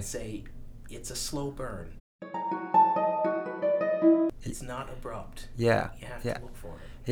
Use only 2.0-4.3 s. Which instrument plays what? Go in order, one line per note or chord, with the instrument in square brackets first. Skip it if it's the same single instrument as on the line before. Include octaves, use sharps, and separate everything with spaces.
[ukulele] C#5
A#5
F#4
A5
D#5
F#4
B4
D5
D#5
E4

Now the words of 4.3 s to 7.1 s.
It's not abrupt. Yeah. You have Yeah. to look for it.